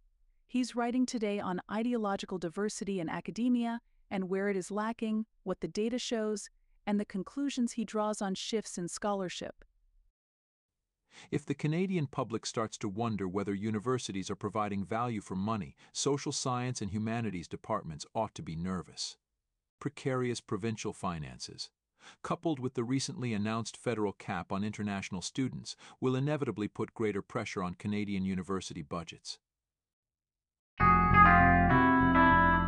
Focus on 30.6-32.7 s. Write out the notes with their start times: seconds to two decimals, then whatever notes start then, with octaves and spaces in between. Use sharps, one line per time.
30.80 F1 F#4 G#4
31.11 F1 G#4
31.25 F4 G4
31.40 C3
31.70 C3 E4 F#4
32.00 F1
32.15 D4 E4
32.30 F1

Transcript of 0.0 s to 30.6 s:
He's writing today on ideological diversity in academia and where it is lacking, what the data shows, and the conclusions he draws on shifts in scholarship. If the Canadian public starts to wonder whether universities are providing value for money, social science and humanities departments ought to be nervous. Precarious provincial finances, coupled with the recently announced federal cap on international students, will inevitably put greater pressure on Canadian university budgets.